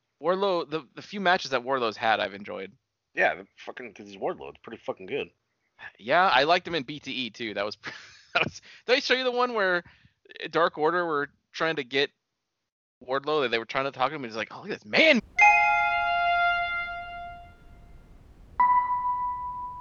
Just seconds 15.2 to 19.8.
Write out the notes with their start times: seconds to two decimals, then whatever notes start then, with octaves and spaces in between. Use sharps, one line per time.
15.39 F5 G#5 C7
18.60 B5